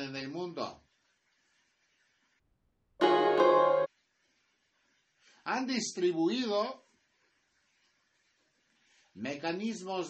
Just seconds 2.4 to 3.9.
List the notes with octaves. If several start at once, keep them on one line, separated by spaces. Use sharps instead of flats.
D#3 F4 F#4 G#4 C#5
F4 C5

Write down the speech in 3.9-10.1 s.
Han distribuido mecanismos